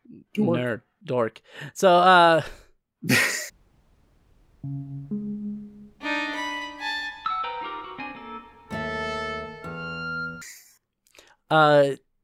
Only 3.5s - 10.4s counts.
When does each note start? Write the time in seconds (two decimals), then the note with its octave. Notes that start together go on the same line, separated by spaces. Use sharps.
4.64 C#3
5.11 G#3
6.01 D4 D#4
6.34 B5
6.80 G#5 A5
7.26 F#5 E6
7.44 B4 C5 G5 A#5
7.61 D#4 F4 G4 A#4
7.84 F#4
7.98 C4 D4 G#5
8.15 A#3 A4
8.71 D#2 A3 A4 E5
9.64 E2 F6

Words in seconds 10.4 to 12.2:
uh,